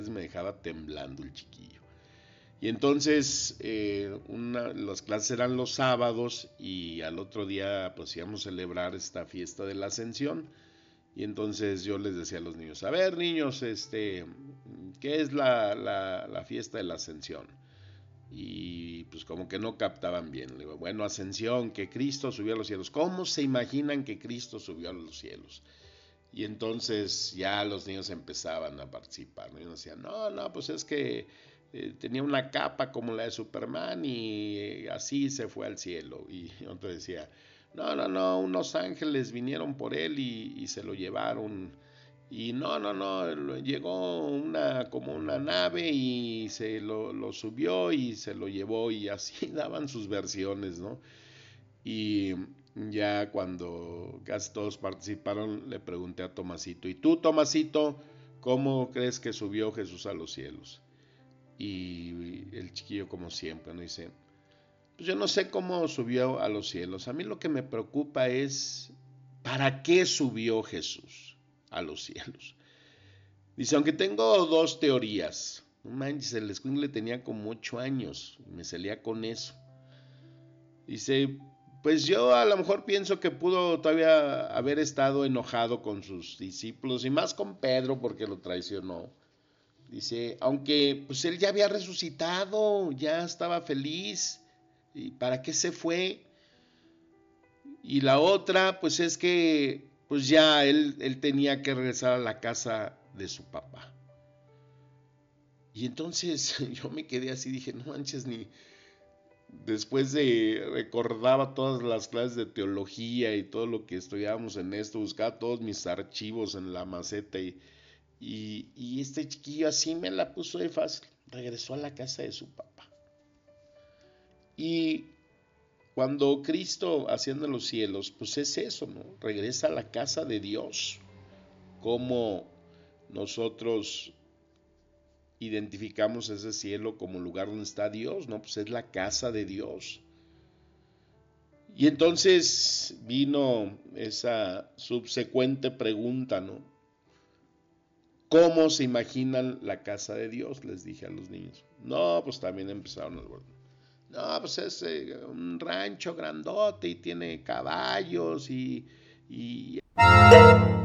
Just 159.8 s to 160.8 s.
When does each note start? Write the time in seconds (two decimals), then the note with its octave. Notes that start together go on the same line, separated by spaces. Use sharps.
159.99 F2 G#2 F5 A#5 E6
160.31 A#4 B4 E5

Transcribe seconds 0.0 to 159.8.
veces me dejaba temblando el chiquillo. Y entonces eh, una, las clases eran los sábados y al otro día pues íbamos a celebrar esta fiesta de la ascensión. Y entonces yo les decía a los niños, a ver niños, este, ¿qué es la, la, fiesta de la ascensión? Y pues como que no captaban bien. Bueno, ascensión, que Cristo subió a los cielos. ¿Cómo se imaginan que Cristo subió a los cielos? Y entonces ya los niños empezaban a participar. ¿no? Y uno decía, no, no, pues es que eh, tenía una capa como la de Superman y eh, así se fue al cielo. Y otro decía, no, no, no, unos ángeles vinieron por él y, y se lo llevaron. Y no, no, no, llegó una como una nave y se lo, lo subió y se lo llevó y así daban sus versiones, ¿no? Y ya cuando casi todos participaron, le pregunté a Tomasito, ¿y tú, Tomasito, cómo crees que subió Jesús a los cielos? Y el chiquillo, como siempre, ¿no? dice, pues yo no sé cómo subió a los cielos. A mí lo que me preocupa es, ¿para qué subió Jesús a los cielos? Dice, aunque tengo dos teorías. No manches, el escuincle tenía como ocho años y me salía con eso. Dice, pues yo a lo mejor pienso que pudo todavía haber estado enojado con sus discípulos y más con Pedro porque lo traicionó. Dice, aunque pues él ya había resucitado, ya estaba feliz, ¿y para qué se fue? Y la otra, pues es que pues ya él, él tenía que regresar a la casa de su papá. Y entonces yo me quedé así, dije, no manches, ni, después de recordaba todas las clases de teología y todo lo que estudiábamos en esto, buscaba todos mis archivos en la maceta y, este chiquillo así me la puso de fácil, regresó a la casa de su papá. Y cuando Cristo asciende los cielos, pues es eso, ¿no? Regresa a la casa de Dios, como nosotros identificamos ese cielo como lugar donde está Dios, ¿no? Pues es la casa de Dios. Y entonces vino esa subsecuente pregunta, ¿no? ¿Cómo se imaginan la casa de Dios? Les dije a los niños. No, pues también empezaron a No, pues es eh, un rancho grandote y tiene caballos y, y